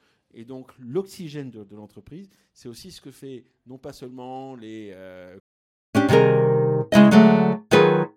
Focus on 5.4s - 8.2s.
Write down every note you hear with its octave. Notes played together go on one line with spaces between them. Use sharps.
C#4 D4 G4
C3 D#3 G3 G#4 A#4
C#3 G#3 E4 D#5
D3 F#3 G#3 A3
D#3 F#3 F4 G#4 B4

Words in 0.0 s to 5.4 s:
Et donc, l'oxygène de, l'entreprise, c'est aussi ce que fait non pas seulement les euh,